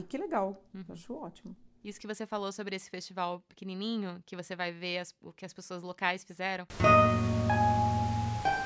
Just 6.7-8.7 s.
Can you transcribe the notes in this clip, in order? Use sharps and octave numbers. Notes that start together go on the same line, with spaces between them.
F2 A2 F#3 A#3 D#5
G#5
G5